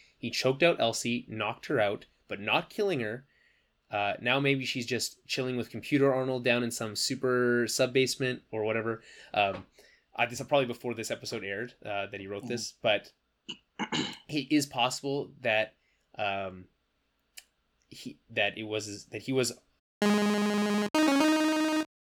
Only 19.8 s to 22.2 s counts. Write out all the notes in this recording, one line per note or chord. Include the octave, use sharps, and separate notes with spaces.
G#3
D#4
C#4
D#4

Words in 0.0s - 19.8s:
He choked out Elsie, knocked her out, but not killing her. Uh, now maybe she's just chilling with Computer Arnold down in some super sub basement or whatever. Um, I, this is probably before this episode aired uh, that he wrote this, but it is possible that um, he that it was that he was